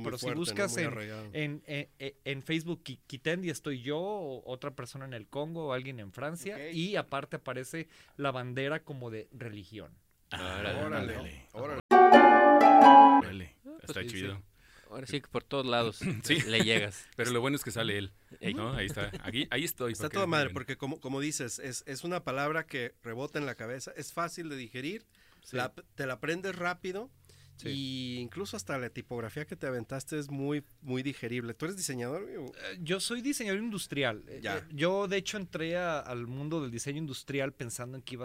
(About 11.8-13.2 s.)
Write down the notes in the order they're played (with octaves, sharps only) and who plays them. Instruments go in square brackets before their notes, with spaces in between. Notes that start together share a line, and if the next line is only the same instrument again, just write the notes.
[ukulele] F#4 G4 F#5 G5
D4 F4 D5 G#5
E5 G5 G#5
C#4 C5 G#5 B5